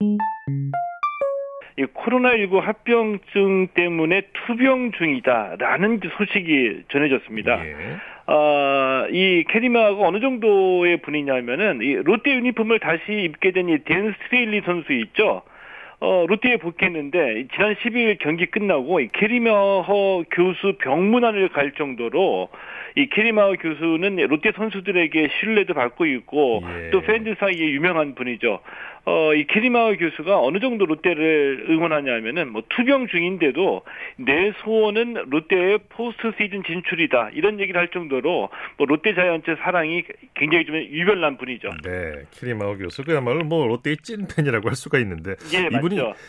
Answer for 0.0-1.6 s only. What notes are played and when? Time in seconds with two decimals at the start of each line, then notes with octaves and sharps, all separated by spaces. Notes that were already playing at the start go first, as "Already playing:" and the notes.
0.01 G#3
0.20 A5
0.48 C#3
0.74 F5
1.03 D6
1.21 C#5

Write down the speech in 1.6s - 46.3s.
이 코로나19 합병증 때문에 투병 중이다라는 소식이 전해졌습니다. 예. 아, 이 캐리 마허가 어느 정도의 분이냐면은 이 롯데 유니폼을 다시 입게 된 이 댄 스트레일리 선수 있죠. 어, 롯데에 복귀했는데 지난 12일 경기 끝나고 이 캐리 마허 교수 병문안을 갈 정도로 이 캐리 마허 교수는 롯데 선수들에게 신뢰도 받고 있고 예. 또 팬들 사이에 유명한 분이죠. 어, 이 캐리 마허 교수가 어느 정도 롯데를 응원하냐면은 뭐 투병 중인데도 내 소원은 롯데의 포스트 시즌 진출이다 이런 얘기를 할 정도로 뭐 롯데 자이언츠 사랑이 굉장히 좀 유별난 분이죠. 네, 캐리 마허 교수 그야말로 뭐 롯데의 찐 팬이라고 할 수가 있는데 예, 이분이 맞죠.